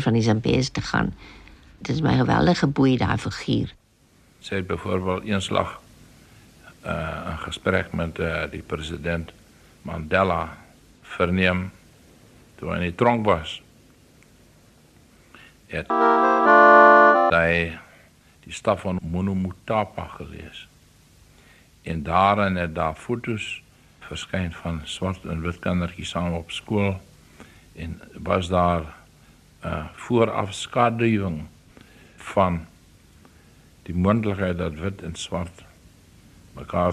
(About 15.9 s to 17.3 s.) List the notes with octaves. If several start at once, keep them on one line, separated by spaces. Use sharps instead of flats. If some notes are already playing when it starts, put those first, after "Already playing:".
Already playing: A#3 E4 G4
A#4
C5
A3 D4 F4 D5
C4 F4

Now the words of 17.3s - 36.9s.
hy die staf van Monomotapa gelees. En daarin het daar fotos verskyn van swart en wit kindertjies saam op skool en was daar uh, voorafskaduwing van die moontlikheid dat wit en swart mekaar